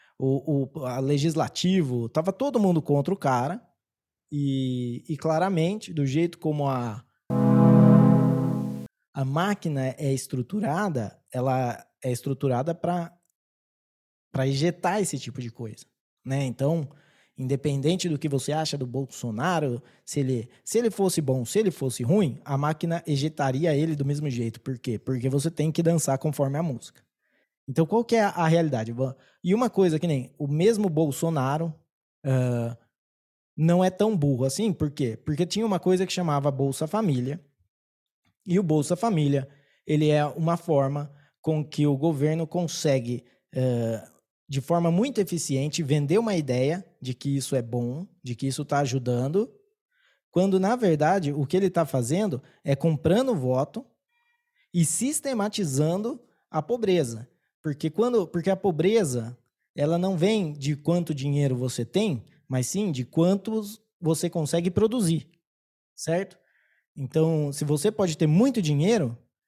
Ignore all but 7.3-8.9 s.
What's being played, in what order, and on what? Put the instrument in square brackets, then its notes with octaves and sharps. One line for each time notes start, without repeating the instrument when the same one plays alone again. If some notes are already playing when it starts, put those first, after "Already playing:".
Already playing: [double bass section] C3 E3 G#3 C4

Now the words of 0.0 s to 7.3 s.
o, o Legislativo, estava todo mundo contra o cara. E, e claramente, do jeito como a,